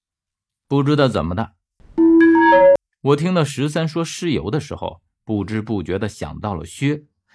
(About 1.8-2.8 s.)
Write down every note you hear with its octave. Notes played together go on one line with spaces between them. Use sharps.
E4
G#6
A#5
C#5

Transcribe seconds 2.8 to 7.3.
我听到十三说尸油的时候，不知不觉的想到了薛。”